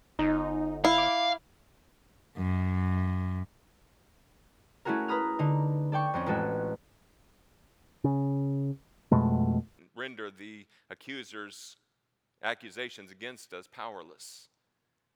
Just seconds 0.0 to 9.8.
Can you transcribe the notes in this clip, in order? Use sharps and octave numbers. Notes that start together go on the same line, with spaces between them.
G1 D#4
E4 F5
D6
F#2
A3 C#4 E4 F#4 G#4 A#4
B4 A#5 B5 D#6 F6
D3 D#4
A4 D5 G5 C#6
F2 C4 C#4
A1 G#3 F#4 A4
C#3
F2 B2 G#3 A3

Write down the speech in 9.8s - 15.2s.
render the accuser's accusations against us powerless?